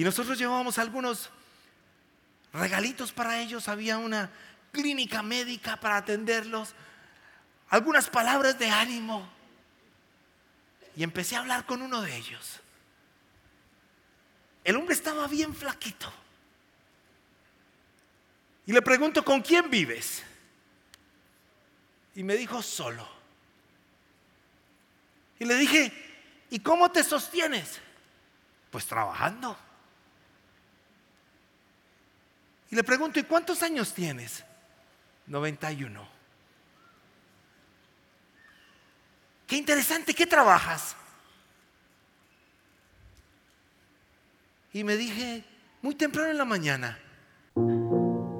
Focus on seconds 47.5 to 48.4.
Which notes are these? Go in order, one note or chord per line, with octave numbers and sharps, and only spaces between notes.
A#2
F3 A#3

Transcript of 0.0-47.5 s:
nosotros llevábamos algunos regalitos para ellos, había una clínica médica para atenderlos, algunas palabras de ánimo. Y empecé a hablar con uno de ellos. El hombre estaba bien flaquito. Y le pregunto, ¿con quién vives? Y me dijo, solo. Y le dije, ¿y cómo te sostienes? Pues trabajando. Y le pregunto, ¿y cuántos años tienes? 91. Qué interesante, ¿qué trabajas? Y me dije, muy temprano en la mañana,